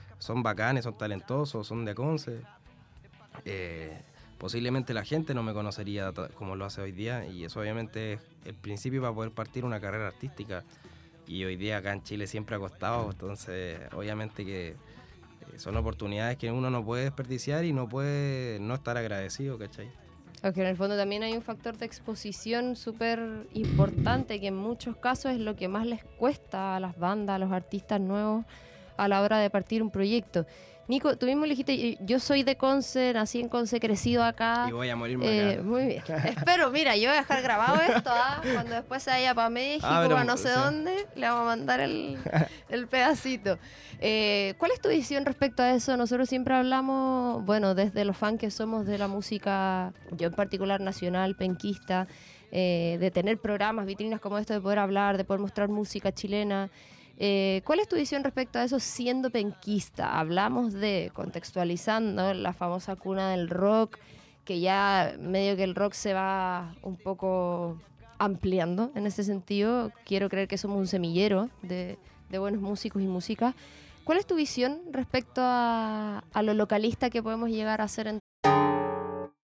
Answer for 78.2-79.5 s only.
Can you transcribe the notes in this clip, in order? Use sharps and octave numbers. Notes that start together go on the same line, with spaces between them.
F#2 D3 F#3 G#4 C#5 G5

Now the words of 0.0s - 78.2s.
son bacanes, son talentosos, son de Aconce. Eh, posiblemente la gente no me conocería como lo hace hoy día y eso obviamente es el principio para poder partir una carrera artística. Y hoy día acá en Chile siempre ha costado, entonces obviamente que son oportunidades que uno no puede desperdiciar y no puede no estar agradecido, ¿cachai? Porque en el fondo también hay un factor de exposición súper importante que en muchos casos es lo que más les cuesta a las bandas, a los artistas nuevos a la hora de partir un proyecto. Nico, tú mismo le dijiste, yo soy de Conce, nací en Conce, crecido acá. Y voy a morirme Eh, acá. muy bien. Espero, mira, yo voy a dejar grabado esto, ¿ah? cuando después se vaya para México, Ah, para no sé dónde, le vamos a mandar el, el pedacito. Eh, ¿Cuál es tu visión respecto a eso? Nosotros siempre hablamos, bueno, desde los fans que somos de la música, yo en particular nacional, penquista, eh, de tener programas, vitrinas como esto, de poder hablar, de poder mostrar música chilena. Eh, ¿Cuál es tu visión respecto a eso siendo penquista? Hablamos de, contextualizando, la famosa cuna del rock, que ya medio que el rock se va un poco ampliando en ese sentido. Quiero creer que somos un semillero de, de buenos músicos y música. ¿Cuál es tu visión respecto a, a lo localista que podemos llegar a hacer en